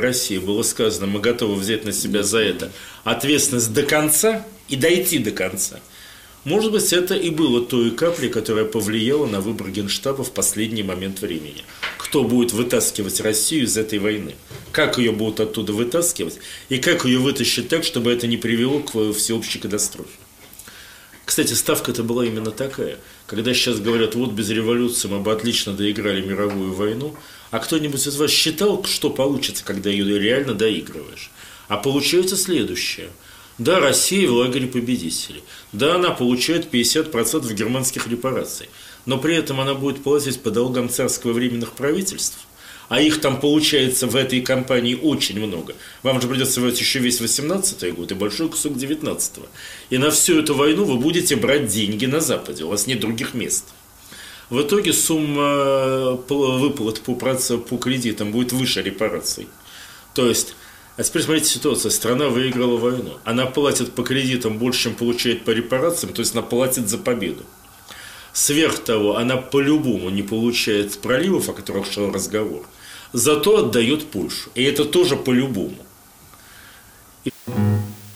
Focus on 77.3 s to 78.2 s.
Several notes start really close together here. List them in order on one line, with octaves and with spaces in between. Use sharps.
B2 F2 G#2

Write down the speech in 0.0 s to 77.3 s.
России было сказано, мы готовы взять на себя за это ответственность до конца и дойти до конца. Может быть, это и было той каплей, которая повлияла на выбор Генштаба в последний момент времени. Кто будет вытаскивать Россию из этой войны? Как ее будут оттуда вытаскивать? И как ее вытащить так, чтобы это не привело к всеобщей катастрофе? Кстати, ставка-то была именно такая. Когда сейчас говорят, вот без революции мы бы отлично доиграли мировую войну, а кто-нибудь из вас считал, что получится, когда ее реально доигрываешь? А получается следующее. Да, Россия в лагере победителей. Да, она получает 50% германских репараций. Но при этом она будет платить по долгам царского временных правительств а их там получается в этой компании очень много. Вам же придется брать еще весь 18 год и большой кусок 19 -го. И на всю эту войну вы будете брать деньги на Западе, у вас нет других мест. В итоге сумма э, выплат по, по кредитам будет выше репараций. То есть, а теперь смотрите ситуацию. Страна выиграла войну. Она платит по кредитам больше, чем получает по репарациям, то есть она платит за победу. Сверх того, она по-любому не получает проливов, о которых шел разговор– зато отдает Польшу. И это тоже по-любому. И